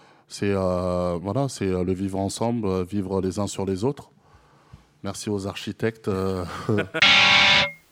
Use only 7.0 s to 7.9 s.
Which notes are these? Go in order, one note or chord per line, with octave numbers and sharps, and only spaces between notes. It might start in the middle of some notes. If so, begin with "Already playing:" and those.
G3 C#4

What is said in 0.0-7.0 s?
C'est euh, voilà, c'est euh, le vivre ensemble, euh, vivre les uns sur les autres. Merci aux architectes euh,